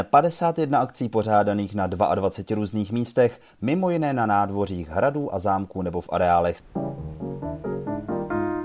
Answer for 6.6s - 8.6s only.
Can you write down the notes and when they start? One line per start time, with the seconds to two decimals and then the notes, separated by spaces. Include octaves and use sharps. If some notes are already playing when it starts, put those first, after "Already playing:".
6.75 C#3 E3 G3
6.98 D#2
7.20 C#3 F#3 A#3
7.42 D#2 D4 E4
7.64 C#3 F#3 A#3 G#4 A#4
7.86 G#2 D4 E4
8.08 D#3 G3 A#3 D#4 F4
8.30 G#2 D#4 F4